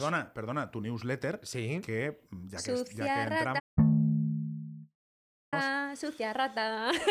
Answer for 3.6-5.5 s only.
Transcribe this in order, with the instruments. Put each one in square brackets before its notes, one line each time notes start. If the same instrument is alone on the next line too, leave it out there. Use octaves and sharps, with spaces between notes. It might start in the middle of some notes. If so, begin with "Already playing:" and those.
[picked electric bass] D#3 A3